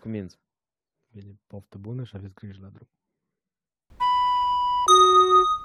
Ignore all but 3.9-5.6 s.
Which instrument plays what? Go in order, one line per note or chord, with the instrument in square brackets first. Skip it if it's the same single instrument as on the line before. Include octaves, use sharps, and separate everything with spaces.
[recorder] B5
[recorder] F#4 [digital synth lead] D#6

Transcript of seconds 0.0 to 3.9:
cu minți. Bine, poftă bună și aveți grijă la drum.